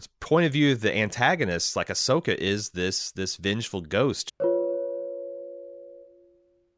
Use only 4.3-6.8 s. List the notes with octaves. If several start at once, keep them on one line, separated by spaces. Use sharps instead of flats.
F4 B4 C#5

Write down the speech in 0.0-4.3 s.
point of view of the antagonist, like Ahsoka is this this vengeful ghost.